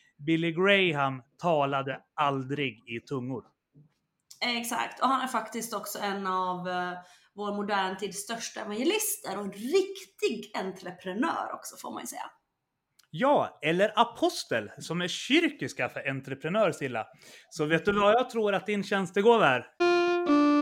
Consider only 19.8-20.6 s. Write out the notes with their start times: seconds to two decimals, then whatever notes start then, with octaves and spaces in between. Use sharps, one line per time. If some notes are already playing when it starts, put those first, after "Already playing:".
Already playing: F4
20.28 D4